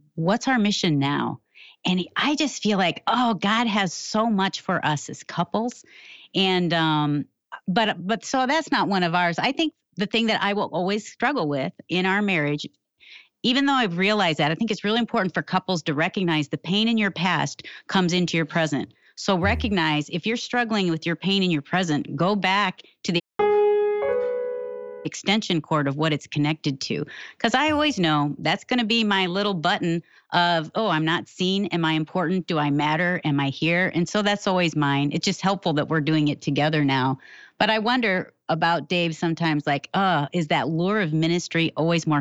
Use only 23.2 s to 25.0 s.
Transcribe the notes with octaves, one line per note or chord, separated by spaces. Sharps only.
G#4
C#5
B4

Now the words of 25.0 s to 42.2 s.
extension cord of what it's connected to. Because I always know that's going to be my little button of, oh, I'm not seen. Am I important? Do I matter? Am I here? And so that's always mine. It's just helpful that we're doing it together now. But I wonder about Dave sometimes, like, uh, is that lure of ministry always more